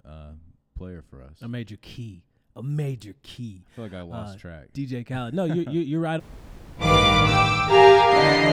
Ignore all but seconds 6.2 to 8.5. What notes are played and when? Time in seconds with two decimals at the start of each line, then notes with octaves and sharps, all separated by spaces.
6.80 A1 G2 D#3 B4 F5 D6
7.28 G5 D6 E6
7.69 G4 A#4 F5 G#5 A#5
8.09 D3 E3 D4 D#5 C7